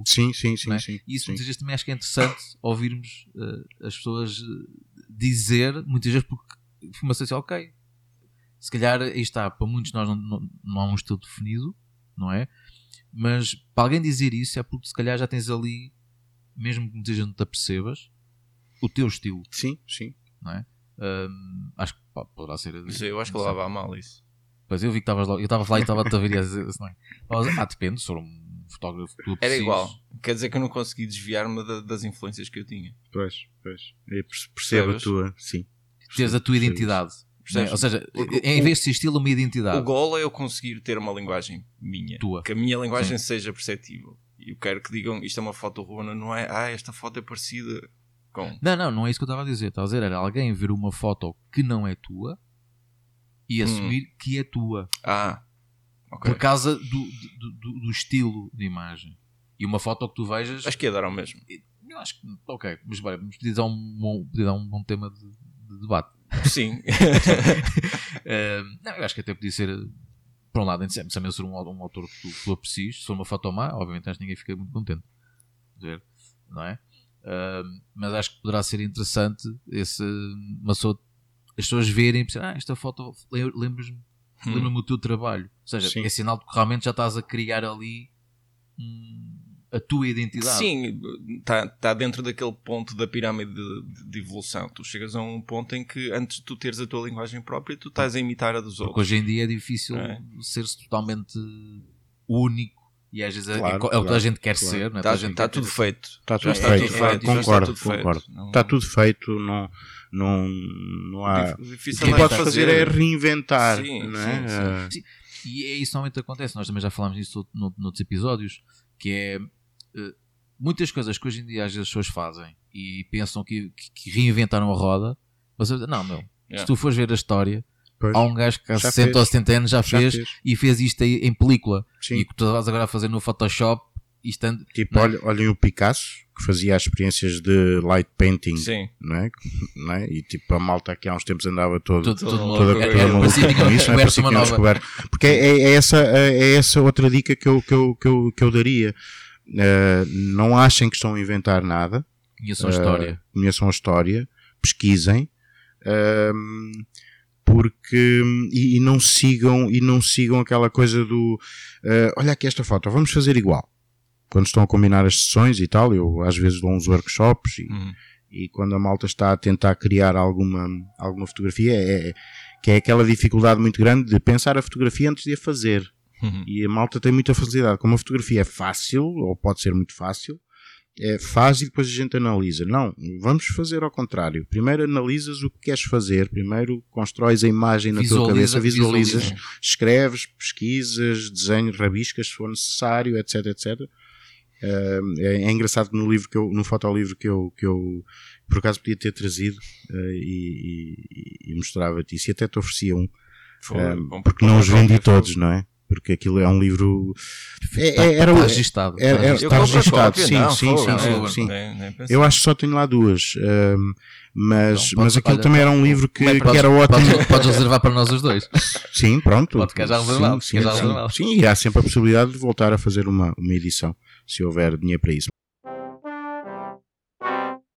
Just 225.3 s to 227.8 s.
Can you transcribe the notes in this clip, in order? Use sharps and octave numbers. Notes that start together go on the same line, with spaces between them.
E2 C3 G3 C4
D4
E2 C3 G3
B2 G3 C4 F#4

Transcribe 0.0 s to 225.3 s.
Sim, sim, sim. É? sim e isso sim. muitas vezes também acho que é interessante ouvirmos uh, as pessoas eh, dizer, muitas vezes porque uma-se assim, ok, se calhar aí está, para muitos nós não, não, não há um estilo definido, não é? Mas para alguém dizer isso é porque se calhar já tens ali, mesmo que muita gente não te apercebas, o teu estilo. Sim, sim. Não é? Um, acho que poderá ser. eu acho que leva a mal isso. Pois eu vi que estavas lá, eu estava lá e estava-te a ver e a dizer assim, ah, depende, sou um fotógrafo tu Era igual. Quer dizer que eu não consegui desviar-me da, das influências que eu tinha. Pois, pois. Eu percebo a tua, sim. Tens a tua identidade. Né? Ou seja, em vez de ser estilo, uma identidade. O gol é eu conseguir ter uma linguagem minha. Tua. Que a minha linguagem sim. seja perceptível. E eu quero que digam, isto é uma foto ruana, não é, ah, esta foto é parecida com... Não, não, não é isso que eu estava a dizer. Estava a dizer, era alguém ver uma foto que não é tua e hum. assumir hum. que é tua. Ah, okay. Por causa do, do, do, do, estilo de imagem. E uma foto que tu vejas. Acho que ia dar ao mesmo. Eu acho que, ok, mas bem, vamos pedir dar um bom, dar um bom tema de, de debate. Sim. uh, não, eu acho que até podia ser. Por um lado, sempre, também ser um, um autor que tu, tu aprecies. Se for uma foto má, obviamente acho que ninguém fica muito contente. Não é? Uh, mas acho que poderá ser interessante esse, uma pessoa as pessoas verem e pensar, ah, esta foto lembras-me hum. lembra-me o teu trabalho. Ou seja, Sim. é sinal de que realmente já estás a criar ali hum, a tua identidade. Sim, está tá dentro daquele ponto da pirâmide de, de, evolução. Tu chegas a um ponto em que antes de tu teres a tua linguagem própria, tu estás a imitar a dos Porque outros. hoje em dia é difícil é. ser-se totalmente único e às vezes é, claro, é, é, o que a gente quer claro. ser. Está, está tudo feito. Está tudo feito. Está tudo feito. Concordo, concordo. Está tudo feito. Não não, não há. Difícil o que podes fazer é reinventar. Sim, não é? Sim, sim. sim. E é isso normalmente acontece. Nós também já falámos disso no, noutros episódios. Que é uh, muitas coisas que hoje em dia as pessoas fazem e pensam que, que, que reinventaram a roda. Você, não, meu. Yeah. Se tu fores ver a história, Pois. Há um gajo que há 60 fez. ou 70 anos já, já fez, fez, e fez isto aí em película. Sim. E que tu estás agora a fazer no Photoshop Estando, tipo, é? olhem, olhem o Picasso, que fazia as experiências de light painting, Sim. Não, é? não é? E tipo, a malta aqui há uns tempos andava todo, todo, todo toda, toda, toda maluca com isso, não é? Parecia que descoberto. Porque é, é, é, essa, é essa outra dica que eu, que eu, que eu, que eu daria. Uh, não achem que estão a inventar nada. Conheçam a história. Uh, conheçam a história, pesquisem, Um, porque e, e, não sigam e não sigam aquela coisa do uh, olha aqui esta foto, vamos fazer igual. Quando estão a combinar as sessões e tal, eu às vezes dou uns workshops e, uhum. e quando a malta está a tentar criar alguma, alguma fotografia, é, é, que é aquela dificuldade muito grande de pensar a fotografia antes de a fazer. Uhum. E a malta tem muita facilidade. Como a fotografia é fácil, ou pode ser muito fácil, é, faz e depois a gente analisa. Não, vamos fazer ao contrário. Primeiro analisas o que queres fazer, primeiro constróis a imagem na Visualiza, tua cabeça, visualizas, visualiza. escreves, pesquisas, desenhos, rabiscas se for necessário, etc, etc. Uh, é, é, engraçado que no livro que eu, no fotolivro que eu, que eu por acaso podia ter trazido uh, e, e, e mostrava-te isso e até te oferecia um. Foi, uh, porque não os vendi todos, não é? porque aquilo é um livro. É, é, era, está registado. Era, era, está registado, sim, não, sim, sim, sim, sim. Nem, nem eu acho que só tenho lá duas. Um, mas, então, mas aquilo também era um livro que, que era ótimo. Podes, podes, reservar para nós os dois. Sim, pronto. Pode ficar já reservado. Sim, sim, reservado. sim, e há sempre a possibilidade de voltar a fazer uma, uma edição, se houver dinheiro para isso.